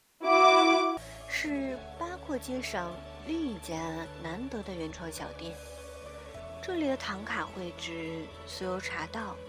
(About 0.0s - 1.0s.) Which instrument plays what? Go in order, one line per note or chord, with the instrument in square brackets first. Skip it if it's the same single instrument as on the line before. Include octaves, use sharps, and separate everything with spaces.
[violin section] E4 F#4 D6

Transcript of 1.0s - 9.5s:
是八廓街上另一家难得的原创小店。这里的唐卡绘制，酥油茶道